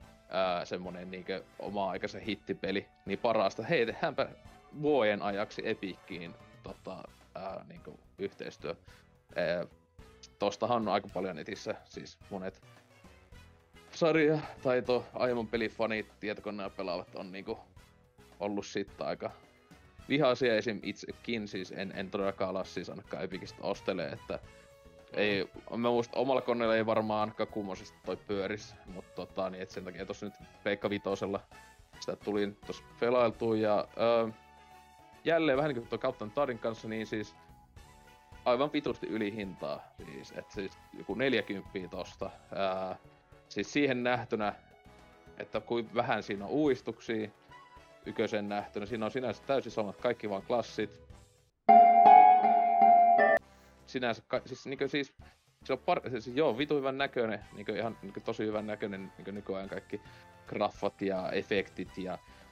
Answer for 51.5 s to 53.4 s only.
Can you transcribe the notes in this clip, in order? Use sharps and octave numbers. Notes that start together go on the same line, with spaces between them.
F5 G5
F#5 G#5
F5 G5
F5 G5
D5 E5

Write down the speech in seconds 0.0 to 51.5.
ää, semmonen niinku oma-aikaisen hittipeli, niin parasta, hei tehdäänpä vuoden ajaksi Epickiin tota, niinku yhteistyö. Ää, tostahan on aika paljon netissä, siis monet sarja tai tuo aiemman pelifanit tietokoneella pelaavat on niinku ollut sitten aika vihaisia esim. itsekin, siis en, en todellakaan ala siis ainakaan Epicistä ostele, että ei, mä muistan, omalla koneella ei varmaan ainakaan kummosesti toi pyöris, mutta tota, niin et sen takia tossa nyt Peikka Vitosella sitä tuli tossa pelailtua ja öö, jälleen vähän niin kuin tuo Captain Tardin kanssa, niin siis aivan vitusti yli hintaa, siis, että siis joku 40 tosta. Ää, siis siihen nähtynä, että kuin vähän siinä on uudistuksia, ykösen nähtynä, siinä on sinänsä täysin samat kaikki vaan klassit.